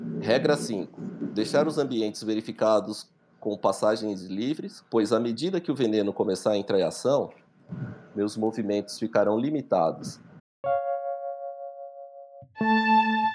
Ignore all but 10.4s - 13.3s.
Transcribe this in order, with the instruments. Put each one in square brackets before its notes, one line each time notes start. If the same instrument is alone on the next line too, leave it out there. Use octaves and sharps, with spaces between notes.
[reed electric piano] C#5 F5
[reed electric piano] A3 [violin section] A5